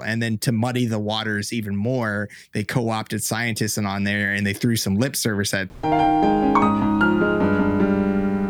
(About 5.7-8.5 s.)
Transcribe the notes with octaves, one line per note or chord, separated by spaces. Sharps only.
D#3 G5
F5
D#3 G5
G#3 G5
C#4
C#6
G#2 D#6
G#2
F3 F6
G#3
G2
G2
G3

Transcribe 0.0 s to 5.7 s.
And then to muddy the waters even more, they co-opted scientists and on there and they threw some lip service at.